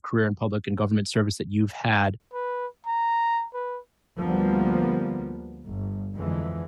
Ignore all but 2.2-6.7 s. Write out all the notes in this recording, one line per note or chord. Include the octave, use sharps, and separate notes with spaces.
B4
A#5
B4
D2 F3 G3 A#3 B3
G1
F2 D3 E3 G#3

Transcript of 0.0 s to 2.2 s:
career in public and government service that you've had,